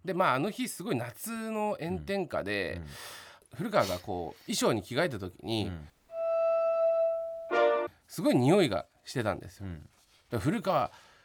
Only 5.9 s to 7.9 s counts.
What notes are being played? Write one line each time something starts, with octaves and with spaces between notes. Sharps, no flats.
E5
D4 F4 A#4 D5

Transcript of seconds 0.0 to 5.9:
でまああの日すごい夏の炎天下で、古川がこう衣装に着替えた時に、